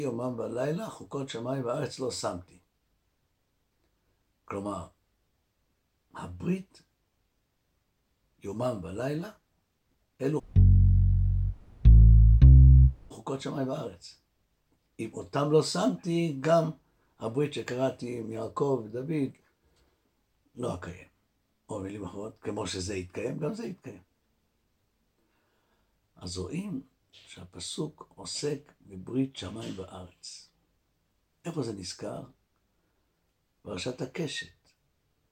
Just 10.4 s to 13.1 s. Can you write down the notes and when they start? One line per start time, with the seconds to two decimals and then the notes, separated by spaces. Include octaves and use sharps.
10.56 F#1
11.85 A1
12.42 C2